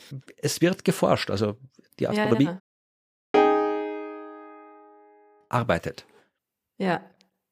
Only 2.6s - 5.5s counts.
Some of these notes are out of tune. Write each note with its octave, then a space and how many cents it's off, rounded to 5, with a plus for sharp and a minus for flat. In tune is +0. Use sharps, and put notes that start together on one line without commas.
D#4 +0 G#4 +0 G5 +0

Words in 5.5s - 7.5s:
arbeitet. Ja.